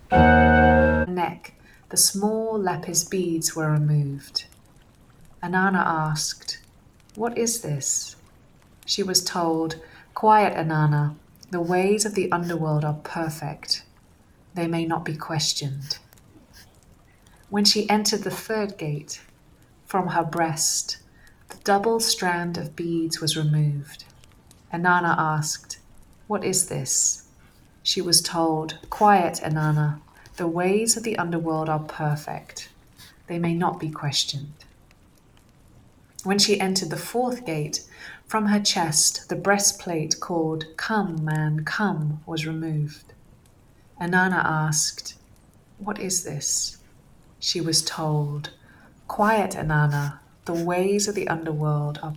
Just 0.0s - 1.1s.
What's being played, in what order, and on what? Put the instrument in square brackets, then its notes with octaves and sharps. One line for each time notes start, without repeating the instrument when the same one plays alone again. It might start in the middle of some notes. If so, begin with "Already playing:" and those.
[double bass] D#2 [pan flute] C5 [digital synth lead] F#5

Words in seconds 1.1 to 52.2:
neck the small lapis beads were removed. Inanna asked, What is this? She was told, Quiet, Inanna. the ways of the underworld are perfect. They may not be questioned. When she entered the third gate, from her breast, the double strand of beads was removed. Inanna asked, what is this? She was told, Quiet, Inanna. The ways of the underworld are perfect. They may not be questioned. When she entered the fourth gate, from her chest the breastplate called Come, man, come was removed. Inanna asked, What is this? She was told, Quiet, Inanna, the ways of the underworld are